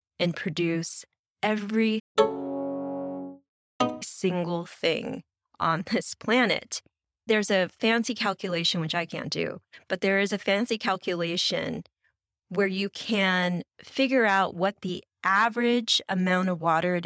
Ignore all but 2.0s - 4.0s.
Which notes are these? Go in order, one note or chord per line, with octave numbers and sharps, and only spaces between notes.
F#2 C#3 F#3 C#4 A4 C#5
B3 D#4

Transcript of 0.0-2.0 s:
and produce every